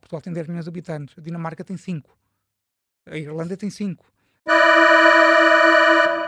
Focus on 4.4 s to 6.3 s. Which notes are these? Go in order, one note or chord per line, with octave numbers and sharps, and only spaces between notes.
E4 D5 D#5 F#6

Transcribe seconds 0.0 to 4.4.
Portugal tem 10 milhões de habitantes, a Dinamarca tem 5, a Irlanda tem 5